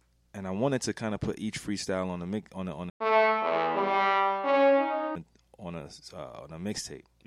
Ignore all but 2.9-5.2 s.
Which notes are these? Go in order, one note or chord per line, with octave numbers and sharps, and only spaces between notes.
A3
E2
G3
C#4
D#4